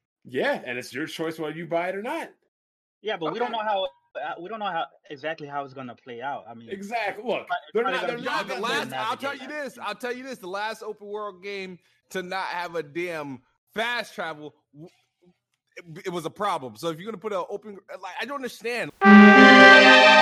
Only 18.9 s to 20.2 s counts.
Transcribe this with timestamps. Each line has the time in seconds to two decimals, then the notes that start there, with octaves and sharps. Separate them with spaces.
19.03 G#3 G4
19.34 C4 D5 C6
19.66 D#5 G5 A5